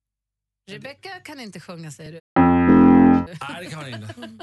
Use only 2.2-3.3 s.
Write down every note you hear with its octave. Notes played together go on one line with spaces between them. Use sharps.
F2
F1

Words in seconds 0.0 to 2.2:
Rebecca kan inte sjunga säger du.